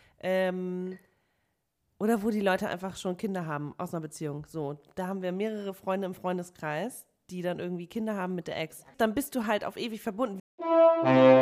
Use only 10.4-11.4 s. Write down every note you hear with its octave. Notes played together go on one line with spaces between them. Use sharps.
E4
C3